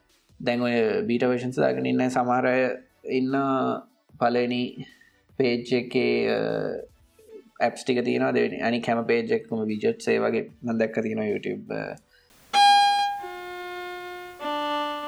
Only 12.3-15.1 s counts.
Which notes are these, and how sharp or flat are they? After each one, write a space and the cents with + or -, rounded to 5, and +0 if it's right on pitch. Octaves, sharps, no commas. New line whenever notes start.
G#5 -45
F4 +40
D4 +5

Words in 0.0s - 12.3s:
දැන් ඔය බීට වේෂන්ස් දාගෙන ඉන්න සමහරය ඉන්න පලනි පේජ් එකේ ඇප්ස්ටික තියන දෙ අනි කැම පේජෙක්ම විජොට් සේ වගේ නදැක්ක තියෙන YouTube